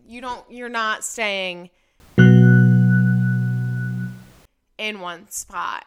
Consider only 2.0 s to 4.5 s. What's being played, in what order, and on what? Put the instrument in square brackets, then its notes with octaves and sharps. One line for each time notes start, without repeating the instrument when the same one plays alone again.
[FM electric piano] B2 F#3 F#6